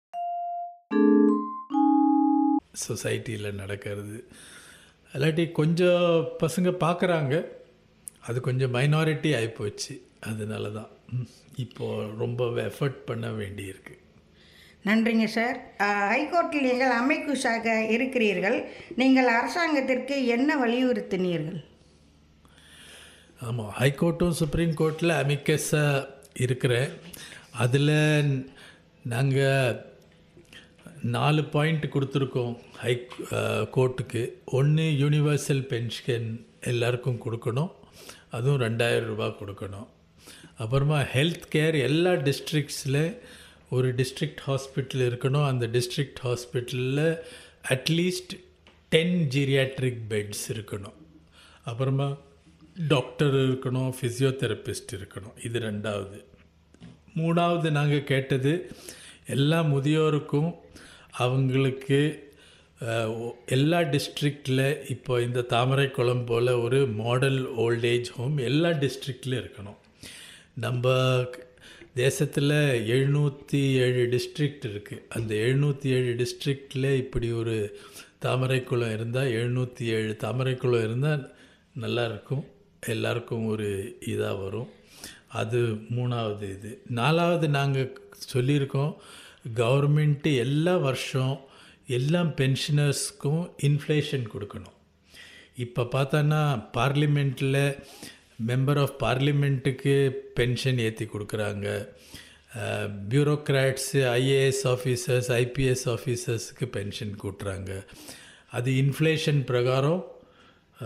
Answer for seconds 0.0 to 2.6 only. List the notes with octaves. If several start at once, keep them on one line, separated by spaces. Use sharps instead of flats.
F5
A3 C4 D4 G#4 A4
C6
C#4 D#4 G#5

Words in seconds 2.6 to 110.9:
சொசைட்டியில் நடக்கிறது. இல்லாட்டி கொஞ்சம் பசங்க பார்க்குறாங்க அது கொஞ்சம் மைனாரிட்டி ஆகிப்போச்சு அதனால தான் இப்போது ரொம்ப எஃபர்ட் பண்ண வேண்டியிருக்கு. நன்றிங்க சார். ஹைகோர்ட்டில் நீங்கள் அமைக்குஷாக இருக்கிறீர்கள். நீங்கள் அரசாங்கத்திற்கு என்ன வலியுறுத்தினீர்கள்? ஆமாம் ஹைகோர்ட்டும் சுப்ரீம் கோர்ட்டில் அமிக்கஸாக இருக்கிறேன். அதில் நாங்கள் நாலு பாயிண்ட் கொடுத்துருக்கோம் ஹை கோர்ட்டுக்கு. ஒன்று யூனிவர்சல் பென்ஷன் எல்லாருக்கும் கொடுக்கணும். அதுவும் ரெண்டாயிரம் ரூபாய் கொடுக்கணும். அப்புறமா ஹெல்த் கேர் எல்லா டிஸ்ட்ரிக்ஸில் ஒரு டிஸ்ட்ரிக்ட் ஹாஸ்பிட்டல் இருக்கணும். அந்த டிஸ்ட்ரிக்ட் ஹாஸ்பிட்டலில் அட்லீஸ்ட் டென் ஜீரியாட்ரிக் பெட்ஸ் இருக்கணும். அப்புறமா டாக்டர் இருக்கணும் ஃபிசியோதெரபிஸ்ட் இருக்கணும். இது ரெண்டாவது. மூணாவது நாங்கள் கேட்டது எல்லா முதியோருக்கும் அவங்களுக்கு எல்லா டிஸ்ட்ரிக்டில் இப்போ இந்த தாமரைக்குளம் போல் ஒரு மாடல் ஓல்டேஜ் ஹோம் எல்லா டிஸ்ட்ரிக்ட்லேயும் இருக்கணும். நம்ம தேசத்தில் எழுநூற்றி ஏழு டிஸ்ட்ரிக்ட் இருக்குது அந்த எழுநூற்றி ஏழு டிஸ்ட்ரிக்டில் இப்படி ஒரு தாமரைக்குளம் இருந்தால் எழுநூற்றி ஏழு தாமரைக்குளம் இருந்தால் நல்லாயிருக்கும் எல்லாருக்கும் ஒரு இதாக வரும். அது மூணாவது இது. நாலாவது நாங்கள் சொல்லியிருக்கோம் கவர்மெண்ட்டு எல்லா வருஷம் எல்லா பென்ஷனர்ஸ்க்கும் இன்ஃப்ளேஷன் கொடுக்கணும். இப்போ பார்த்தோன்னா பார்லிமெண்ட்டில் மெம்பர் ஆஃப் பார்லிமெண்ட்டுக்கு பென்ஷன் ஏற்றி கொடுக்குறாங்க. பியூரோக்ராட்ஸு ஐஏஎஸ் ஆஃபீஸர்ஸ் ஐபிஎஸ் ஆஃபீஸர்ஸுக்கு பென்ஷன் கூட்டுறாங்க. அது இன்ஃப்ளேஷன் பிரகாரம்